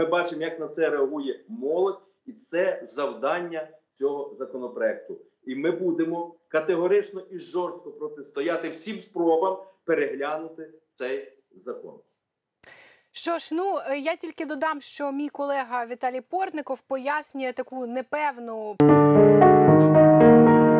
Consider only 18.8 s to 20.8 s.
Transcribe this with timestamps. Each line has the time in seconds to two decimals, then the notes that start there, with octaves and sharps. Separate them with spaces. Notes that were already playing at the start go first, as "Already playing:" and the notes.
Already playing: D3
18.89 D4
19.15 G#3
19.41 F#4
19.68 D#3
19.94 D#4
20.20 A#3
20.47 A#4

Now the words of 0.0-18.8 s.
Ми бачимо, як на це реагує молодь, і це завдання цього законопроекту. І ми будемо категорично і жорстко протистояти всім спробам переглянути цей закон. Що ж, ну е, я тільки додам, що мій колега Віталій Портников пояснює таку непевну